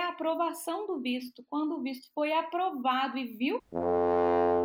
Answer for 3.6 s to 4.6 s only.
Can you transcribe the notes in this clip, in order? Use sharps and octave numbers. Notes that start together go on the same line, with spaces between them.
F2